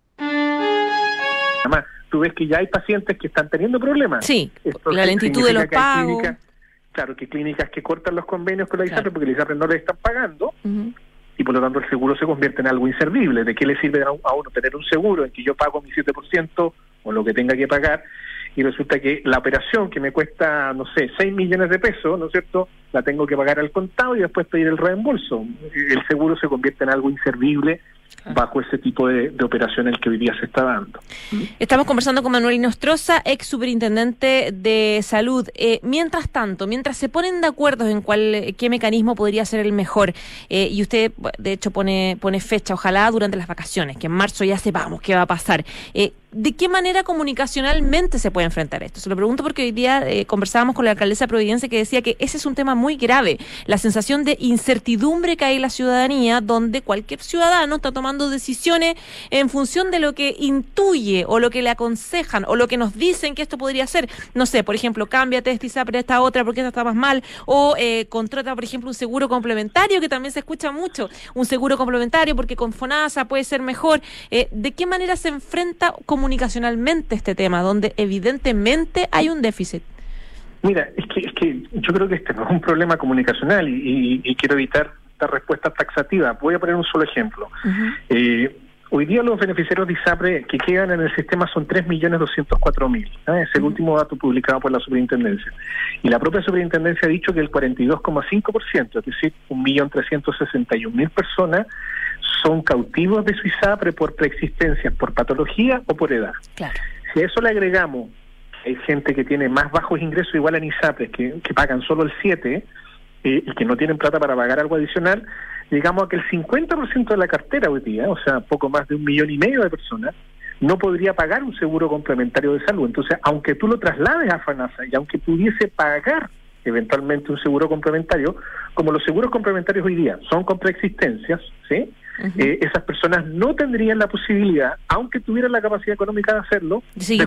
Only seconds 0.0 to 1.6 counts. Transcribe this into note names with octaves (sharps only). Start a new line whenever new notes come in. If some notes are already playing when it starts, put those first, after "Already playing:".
D4
G#4
G#5
C#5